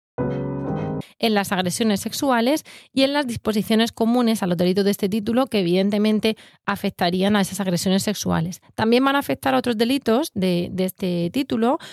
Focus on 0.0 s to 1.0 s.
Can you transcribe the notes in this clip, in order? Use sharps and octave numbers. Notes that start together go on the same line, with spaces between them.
C#2 C#3 F#3 B3 B4
G#1 G2 D#3 G#3 C4